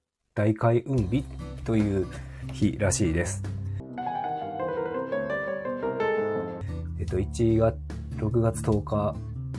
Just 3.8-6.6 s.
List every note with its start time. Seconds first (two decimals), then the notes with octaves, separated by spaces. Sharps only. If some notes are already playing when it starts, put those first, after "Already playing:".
Already playing: C2
3.89 B2
3.98 F#5
4.06 E2 G#5
4.15 G5
4.24 D#3 F#5
4.41 G2 F5
4.59 E3 C5
4.68 B4
4.76 E3 A#4
4.85 B4
4.94 C3 C5
5.12 D2 C#5
5.30 G3 D5
5.47 G3 C#5
5.65 B2 C5
5.82 C2 A#4
6.00 G#3 A4
6.18 G#2
6.35 F2